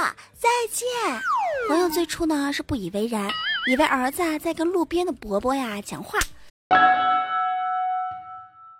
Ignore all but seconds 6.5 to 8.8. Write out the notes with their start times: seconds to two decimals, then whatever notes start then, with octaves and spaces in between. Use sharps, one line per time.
6.71 F#5 E6 G#6